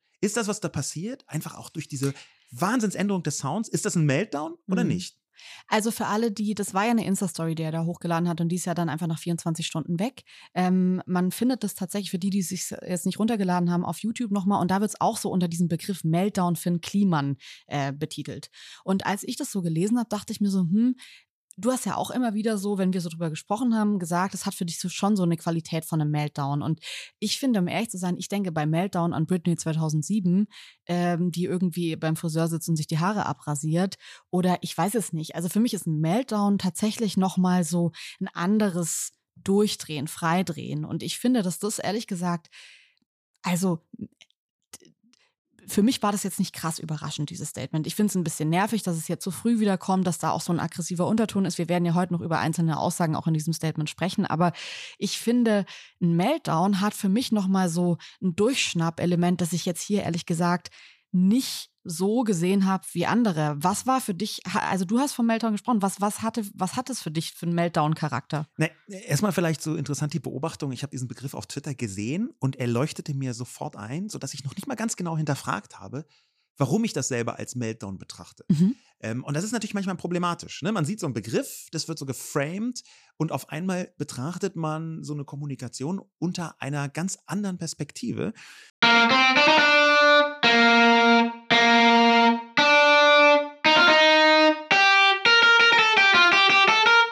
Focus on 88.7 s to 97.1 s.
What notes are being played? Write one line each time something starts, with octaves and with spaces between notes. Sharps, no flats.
A#3
C4
D4
D#4
D4
A#3
A#3
D4
D#4
F4
D#4
G4
A#4
A#4
A#4
A#4
A4
G4
F4
G4
G4
A4
A#4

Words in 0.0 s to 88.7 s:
Ist das, was da passiert, einfach auch durch diese Wahnsinnsänderung des Sounds, ist das ein Meltdown oder mhm. nicht? Also für alle, die, das war ja eine Insta-Story, die er da hochgeladen hat und die ist ja dann einfach nach 24 Stunden weg. Ähm, man findet das tatsächlich für die, die sich jetzt nicht runtergeladen haben, auf YouTube nochmal und da wird es auch so unter diesem Begriff Meltdown Finn Kliman äh, betitelt. Und als ich das so gelesen habe, dachte ich mir so, hm, du hast ja auch immer wieder so, wenn wir so drüber gesprochen haben, gesagt, es hat für dich so schon so eine Qualität von einem Meltdown. Und ich finde, um ehrlich zu sein, ich denke bei Meltdown an Britney 2007, ähm, die irgendwie beim Friseur sitzt und sich die Haare abrasiert. Oder ich weiß es nicht. Also für mich ist ein Meltdown tatsächlich nochmal so ein anderes Durchdrehen, Freidrehen. Und ich finde, dass das ehrlich gesagt, also für mich war das jetzt nicht krass überraschend, dieses Statement. Ich finde es ein bisschen nervig, dass es jetzt so früh wieder kommt, dass da auch so ein aggressiver Unterton ist. Wir werden ja heute noch über einzelne Aussagen auch in diesem Statement sprechen. Aber ich finde, ein Meltdown hat für mich nochmal so ein Durchschnappelement, das ich jetzt hier ehrlich gesagt nicht so gesehen habe wie andere. Was war für dich, also du hast vom Meltdown gesprochen, was, was, hatte, was hat es für dich für einen Meltdown-Charakter? Ne, erstmal vielleicht so interessant die Beobachtung, ich habe diesen Begriff auf Twitter gesehen und er leuchtete mir sofort ein, sodass ich noch nicht mal ganz genau hinterfragt habe, warum ich das selber als Meltdown betrachte. Mhm. Ähm, und das ist natürlich manchmal problematisch. Ne? Man sieht so einen Begriff, das wird so geframed und auf einmal betrachtet man so eine Kommunikation unter einer ganz anderen Perspektive.